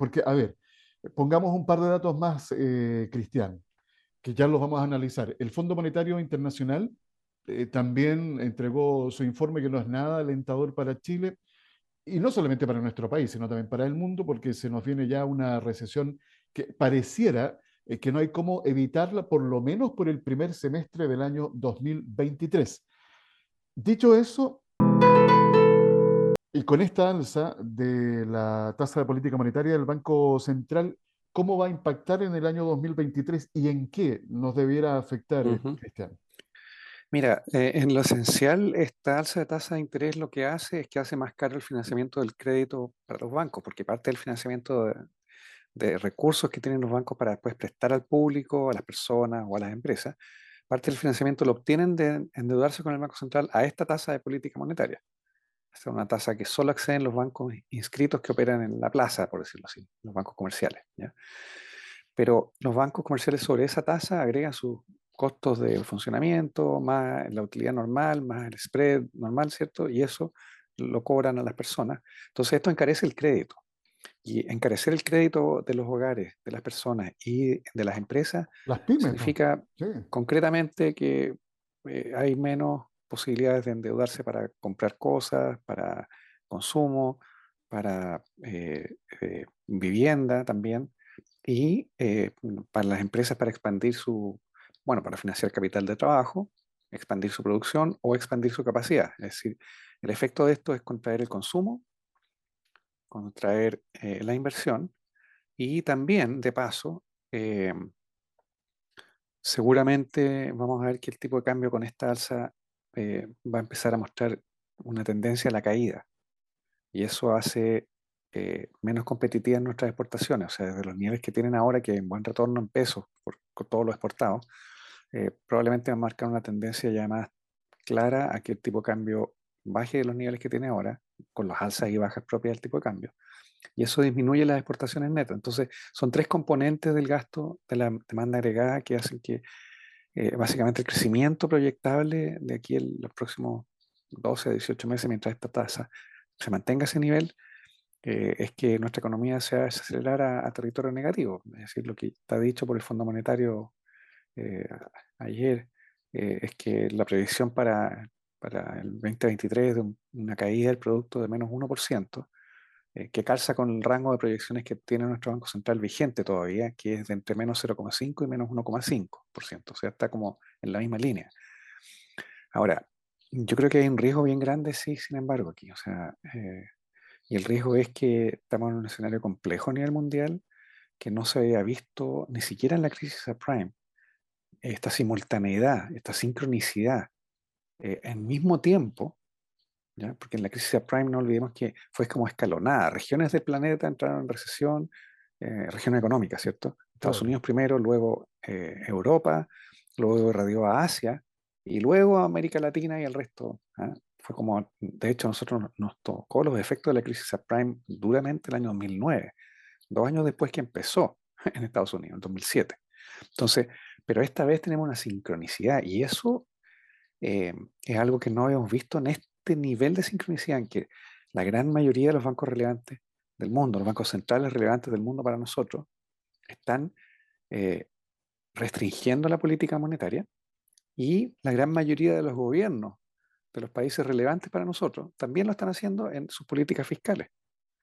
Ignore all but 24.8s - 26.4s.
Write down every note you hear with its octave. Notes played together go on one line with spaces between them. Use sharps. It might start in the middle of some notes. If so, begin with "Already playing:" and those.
Already playing: C3 E3 G#3 B3
B4
A4
B4
A4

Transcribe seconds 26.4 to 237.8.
y con esta alza de la tasa de política monetaria del Banco Central, ¿Cómo va a impactar en el año 2023 y en qué nos debiera afectar, Cristian? Mira, eh, en lo esencial, esta alza de tasa de interés lo que hace es que hace más caro el financiamiento del crédito para los bancos, porque parte del financiamiento de, recursos que tienen los bancos para después prestar al público, a las personas o a las empresas, parte del financiamiento lo obtienen de endeudarse con el Banco Central a esta tasa de política monetaria. Esta es una tasa que solo acceden los bancos inscritos que operan en la plaza, por decirlo así, los bancos comerciales. Pero los bancos comerciales sobre esa tasa agregan sus costos de funcionamiento, más la utilidad normal, más el spread normal, ¿cierto? Y eso lo cobran a las personas. Entonces esto encarece el crédito. Y encarecer el crédito de los hogares, de las personas y de las empresas significa concretamente que eh, hay menos posibilidades de endeudarse para comprar cosas, para consumo, para eh, eh, vivienda también, y eh, para las empresas para expandir su, bueno, para financiar capital de trabajo, expandir su producción o expandir su capacidad. Es decir, el efecto de esto es contraer el consumo, contraer la inversión Y también, de paso, seguramente vamos a ver que el tipo de cambio con esta alza eh, va a empezar a mostrar una tendencia a la caída. Y eso hace eh, menos competitivas nuestras exportaciones. O sea, desde los niveles que tienen ahora, que en buen retorno en pesos por, todo lo exportado, probablemente va a marcar una tendencia ya más clara a que el tipo de cambio baje de los niveles que tiene ahora, con las alzas y bajas propias del tipo de cambio y eso disminuye las exportaciones netas. Entonces, son tres componentes del gasto de la demanda agregada que hacen que eh, básicamente el crecimiento proyectable de aquí en los próximos 12 a 18 meses, mientras esta tasa se mantenga a ese nivel, eh, es que nuestra economía se va a a, territorio negativo. Es decir, lo que está dicho por el Fondo Monetario eh, ayer es que la predicción para, para el 2023 es de una caída del producto de menos 1%. Eh, que calza con el rango de proyecciones que tiene nuestro Banco Central vigente todavía, que es de entre menos 0,5 y menos 1,5%, o sea, está como en la misma línea. Ahora, yo creo que hay un riesgo bien grande, sí, sin embargo, aquí, o sea, eh, y el riesgo es que estamos en un escenario complejo a nivel mundial que no se había visto ni siquiera en la crisis subprime. Esta simultaneidad, esta sincronicidad, eh, en mismo tiempo, porque en la crisis subprime no olvidemos que fue como escalonada. Regiones del planeta entraron en recesión, eh, región económica, ¿cierto? Estados Unidos primero, luego eh, Europa, luego irradió a Asia y luego a América Latina y el resto. ¿ah? Fue como, de hecho, a nosotros nos tocó los efectos de la crisis subprime duramente el año 2009, dos años después que empezó en Estados Unidos, en 2007. Entonces, pero esta vez tenemos una sincronicidad y eso eh, es algo que no habíamos visto en este este nivel de sincronicidad en que la gran mayoría de los bancos relevantes del mundo, los bancos centrales relevantes del mundo para nosotros, están eh, restringiendo la política monetaria y la gran mayoría de los gobiernos de los países relevantes para nosotros también lo están haciendo en sus políticas fiscales.